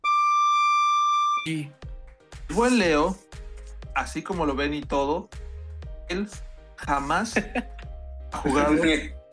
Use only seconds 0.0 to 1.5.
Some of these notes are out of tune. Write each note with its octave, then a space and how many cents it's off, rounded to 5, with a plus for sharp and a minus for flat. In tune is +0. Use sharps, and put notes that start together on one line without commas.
D6 +10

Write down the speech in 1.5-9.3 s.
el buen Leo, así como lo ven y todo, él jamás ha jugado